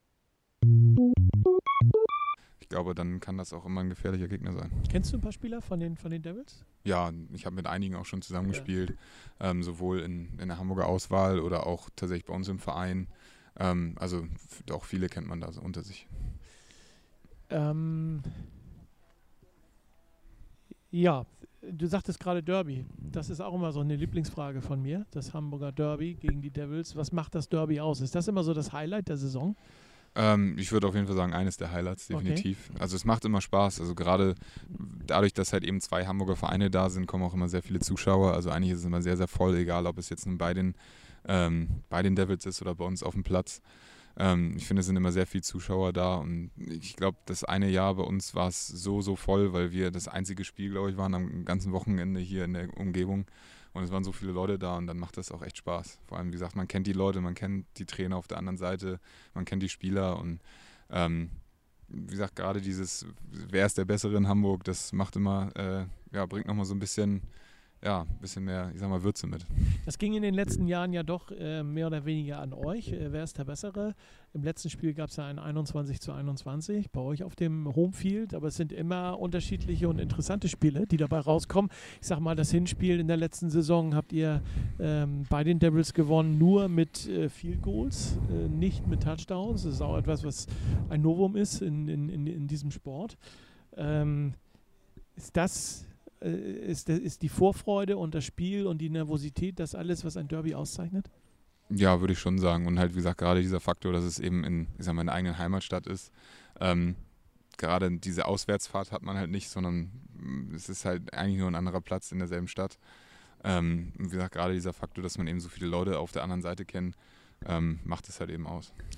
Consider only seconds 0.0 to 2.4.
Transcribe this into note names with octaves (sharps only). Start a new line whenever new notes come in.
A#2
B3
F#2
G#2
F#4
C#6
A#2
A4
D6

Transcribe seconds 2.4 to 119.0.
ich glaube, dann kann das auch immer ein gefährlicher Gegner sein. Kennst du ein paar Spieler von den, von den Devils? Ja, ich habe mit einigen auch schon zusammengespielt, ja. ähm, sowohl in, in der Hamburger Auswahl oder auch tatsächlich bei uns im Verein. Ähm, also auch viele kennt man da so unter sich. Ähm, ja, du sagtest gerade Derby. Das ist auch immer so eine Lieblingsfrage von mir, das Hamburger Derby gegen die Devils. Was macht das Derby aus? Ist das immer so das Highlight der Saison? Ähm, ich würde auf jeden Fall sagen, eines der Highlights, definitiv. Okay. Also es macht immer Spaß. Also gerade dadurch, dass halt eben zwei Hamburger Vereine da sind, kommen auch immer sehr viele Zuschauer. Also eigentlich ist es immer sehr, sehr voll, egal ob es jetzt nun bei den, ähm, bei den Devils ist oder bei uns auf dem Platz. Ähm, ich finde, es sind immer sehr viele Zuschauer da und ich glaube, das eine Jahr bei uns war es so, so voll, weil wir das einzige Spiel, glaube ich, waren am ganzen Wochenende hier in der Umgebung und es waren so viele Leute da und dann macht das auch echt Spaß. Vor allem, wie gesagt, man kennt die Leute, man kennt die Trainer auf der anderen Seite, man kennt die Spieler und ähm, wie gesagt, gerade dieses, wer ist der Bessere in Hamburg, das macht immer, äh, ja, bringt nochmal so ein bisschen ja, ein bisschen mehr, ich sag mal, Würze mit. Das ging in den letzten Jahren ja doch äh, mehr oder weniger an euch. Äh, wer ist der Bessere? Im letzten Spiel gab es ja ein 21 zu 21 bei euch auf dem Homefield, aber es sind immer unterschiedliche und interessante Spiele, die dabei rauskommen. Ich sag mal, das Hinspiel in der letzten Saison habt ihr ähm, bei den Devils gewonnen, nur mit äh, Field Goals, äh, nicht mit Touchdowns. Das ist auch etwas, was ein Novum ist in, in, in, in diesem Sport. Ähm, ist das ist, ist die Vorfreude und das Spiel und die Nervosität das alles, was ein Derby auszeichnet? Ja, würde ich schon sagen. Und halt, wie gesagt, gerade dieser Faktor, dass es eben in, ich sag mal, in der eigenen Heimatstadt ist. Ähm, gerade diese Auswärtsfahrt hat man halt nicht, sondern mm, es ist halt eigentlich nur ein anderer Platz in derselben Stadt. Ähm, wie gesagt, gerade dieser Faktor, dass man eben so viele Leute auf der anderen Seite kennt, ähm, macht es halt eben aus.